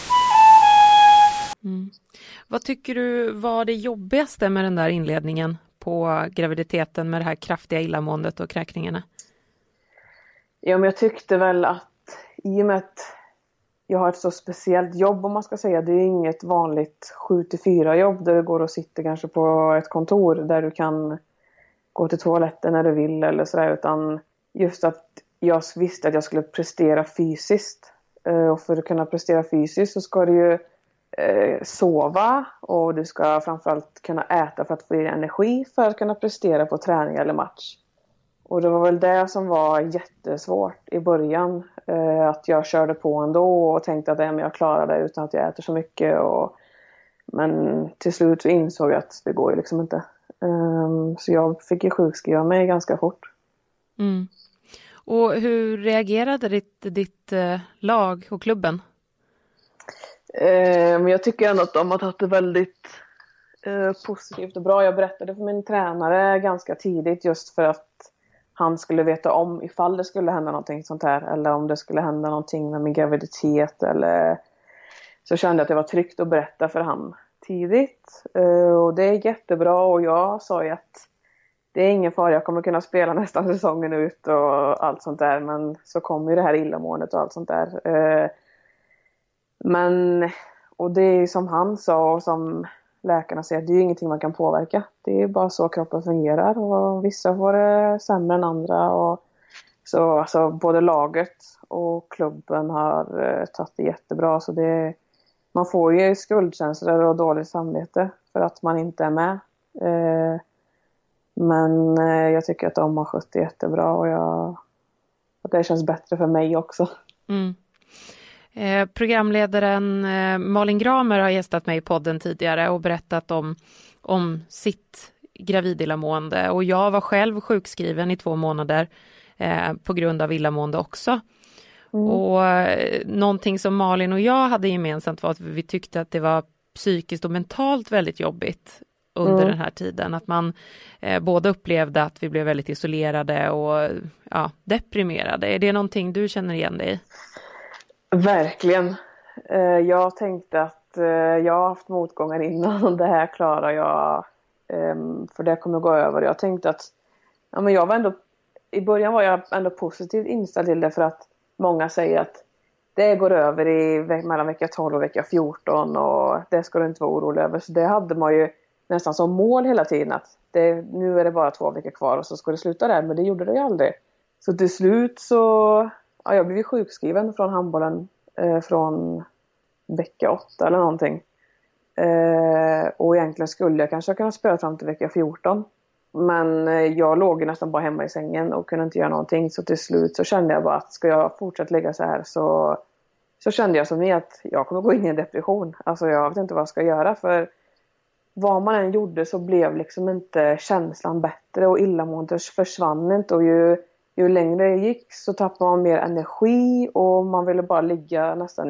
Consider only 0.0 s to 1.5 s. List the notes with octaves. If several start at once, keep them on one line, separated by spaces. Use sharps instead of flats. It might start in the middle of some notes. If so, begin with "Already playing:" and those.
B5
G#5
A5
G#5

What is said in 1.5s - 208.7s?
Mm. Vad tycker du var det jobbigaste med den där inledningen? På graviditeten med det här kraftiga illamåendet och kräkningarna? Ja, men jag tyckte väl att i och med att jag har ett så speciellt jobb om man ska säga. Det är inget vanligt 7 4 jobb där du går och sitter kanske på ett kontor där du kan gå till toaletten när du vill eller sådär. Utan just att jag visste att jag skulle prestera fysiskt. Eh, och för att kunna prestera fysiskt så ska du ju eh, sova och du ska framförallt kunna äta för att få i energi för att kunna prestera på träning eller match. Och det var väl det som var jättesvårt i början. Eh, att jag körde på ändå och tänkte att jag klarar det utan att jag äter så mycket. Och, men till slut så insåg jag att det går ju liksom inte. Um, så jag fick ju sjukskriva mig ganska fort. Mm. Och hur reagerade ditt, ditt eh, lag och klubben? Eh, men jag tycker ändå att de har tagit det väldigt eh, positivt och bra. Jag berättade för min tränare ganska tidigt just för att han skulle veta om ifall det skulle hända någonting sånt här eller om det skulle hända någonting med min graviditet eller så kände jag att det var tryggt att berätta för honom tidigt. Eh, och det är jättebra och jag sa ju att det är ingen fara, jag kommer kunna spela nästan säsongen ut och allt sånt där. Men så kommer ju det här illamåendet och allt sånt där. Eh, men, och det är som han sa och som läkarna säger, det är ju ingenting man kan påverka. Det är bara så kroppen fungerar och vissa får det sämre än andra. Och så alltså, både laget och klubben har eh, tagit det jättebra. Så det, man får ju skuldkänslor och dåligt samvete för att man inte är med. Eh, men eh, jag tycker att de har skött det jättebra och jag, att det känns bättre för mig också. Mm. Eh, programledaren eh, Malin Gramer har gästat mig i podden tidigare och berättat om, om sitt gravidillamående och jag var själv sjukskriven i två månader eh, på grund av illamående också. Mm. Och eh, någonting som Malin och jag hade gemensamt var att vi tyckte att det var psykiskt och mentalt väldigt jobbigt under mm. den här tiden. Att man eh, både upplevde att vi blev väldigt isolerade och ja, deprimerade. Är det någonting du känner igen dig i? Verkligen. Eh, jag tänkte att eh, jag har haft motgångar innan det här klarar jag. Ehm, för det kommer gå över. Jag tänkte att ja, men jag var ändå, i början var jag ändå positivt inställd till det för att många säger att det går över i mellan vecka 12 och vecka 14 och det ska du inte vara orolig över. Så det hade man ju nästan som mål hela tiden att det, nu är det bara två veckor kvar och så ska det sluta där. Men det gjorde det ju aldrig. Så till slut så ja, jag blev sjukskriven från handbollen eh, från vecka 8 eller någonting. Eh, och egentligen skulle jag kanske kunna spela fram till vecka 14. Men eh, jag låg nästan bara hemma i sängen och kunde inte göra någonting. Så till slut så kände jag bara att ska jag fortsätta ligga så här så, så kände jag som ni att jag kommer gå in i en depression. Alltså jag vet inte vad jag ska göra för vad man än gjorde så blev liksom inte känslan bättre och illamåendet försvann inte. Och ju ju längre det gick så tappade man mer energi och man ville bara ligga nästan